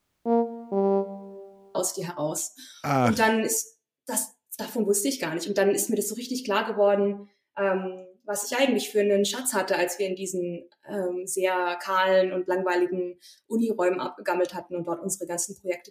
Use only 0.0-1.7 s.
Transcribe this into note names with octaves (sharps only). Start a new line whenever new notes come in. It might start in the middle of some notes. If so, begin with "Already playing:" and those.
A#3
G3